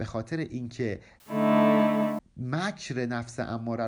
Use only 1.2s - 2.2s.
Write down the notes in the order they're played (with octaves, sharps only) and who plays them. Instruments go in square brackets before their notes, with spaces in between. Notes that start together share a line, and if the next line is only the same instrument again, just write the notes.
[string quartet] D3 A3 D#4 E4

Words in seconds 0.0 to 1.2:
خاطر اینکه